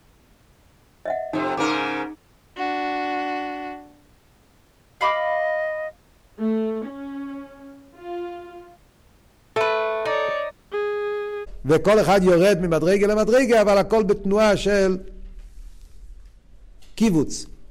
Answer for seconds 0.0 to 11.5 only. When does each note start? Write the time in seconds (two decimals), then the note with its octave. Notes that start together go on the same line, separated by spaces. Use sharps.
1.06 D#5 E5 F#5
1.33 F2 C3 D#4
1.57 G#2 C#3 D#4 G#4 A#4 D6
2.57 D4 F#4
5.01 D#5 F5 B5 D6
6.39 A3
6.86 C#4
7.95 F4
9.56 A3 A4 B4
10.05 D#4 C#5 D5
10.72 G#4